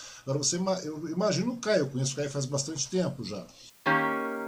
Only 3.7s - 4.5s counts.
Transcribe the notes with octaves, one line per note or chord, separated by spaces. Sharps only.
D#3 A#3 C#4 G4 C#5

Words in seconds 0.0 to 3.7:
Agora você, eu imagino o Caio, eu conheço o Caio faz bastante tempo já.